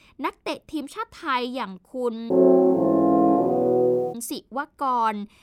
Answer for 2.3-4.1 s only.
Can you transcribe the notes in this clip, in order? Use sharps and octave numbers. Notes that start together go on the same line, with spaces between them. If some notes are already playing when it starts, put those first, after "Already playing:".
Already playing: A2 F#3 A3 C4
G#2 E3 A3 C#4 F4
E2 B2 F#3 B3